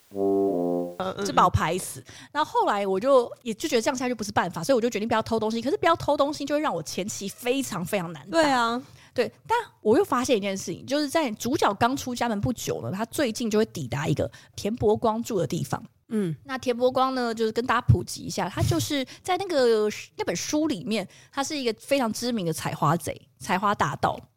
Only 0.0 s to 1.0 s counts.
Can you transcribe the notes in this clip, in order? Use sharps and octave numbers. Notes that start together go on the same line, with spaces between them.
G2
F2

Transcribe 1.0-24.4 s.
就把我拍死。然后后来我就也就觉得这样下去不是办法，所以我就决定不要偷东西。可是不要偷东西，就会让我前期非常非常难。对啊。对，但我又发现一件事情，就是在主角刚出家门不久呢，他最近就会抵达一个田伯光住的地方。嗯，那田伯光呢，就是跟大家普及一下，他就是在那个那本书里面，他是一个非常知名的采花贼、采花大盗。